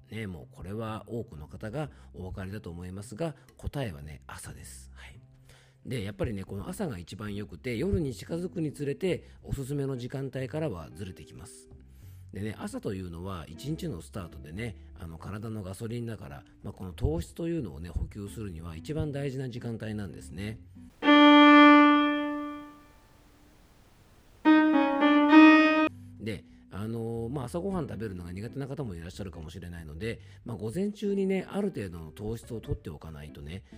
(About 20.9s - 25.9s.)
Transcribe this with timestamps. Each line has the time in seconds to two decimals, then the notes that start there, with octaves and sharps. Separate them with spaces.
21.04 D4
24.45 D#4
24.73 C#4
25.01 D4
25.30 D#4